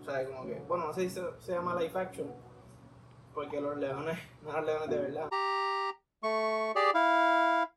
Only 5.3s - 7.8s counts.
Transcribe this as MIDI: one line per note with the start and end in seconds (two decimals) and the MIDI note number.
5.32 5.90 67
5.32 5.90 82
6.23 6.72 57
6.23 6.72 85
6.76 6.90 67
6.76 6.90 68
6.76 6.90 74
6.94 7.63 64
6.94 7.63 77